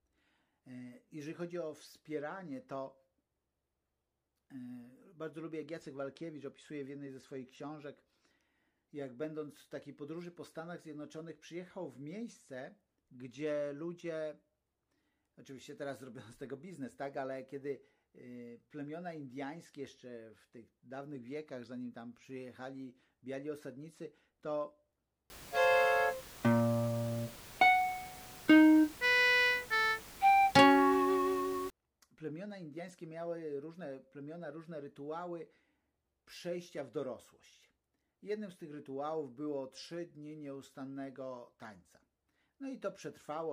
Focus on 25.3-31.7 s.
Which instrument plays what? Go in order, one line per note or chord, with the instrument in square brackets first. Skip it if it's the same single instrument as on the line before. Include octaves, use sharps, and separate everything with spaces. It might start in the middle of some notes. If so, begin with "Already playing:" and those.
[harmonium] A4 C#5 F5 [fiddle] C5
[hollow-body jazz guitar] A#2
F#5
D#4
[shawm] B4
A4
[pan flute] G5
[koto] C#4 C#5 [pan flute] F#4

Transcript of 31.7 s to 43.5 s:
plemiona indiańskie miały różne plemiona, różne rytuały przejścia w dorosłość. Jednym z tych rytuałów było trzy dni nieustannego tańca. No i to przetrwało.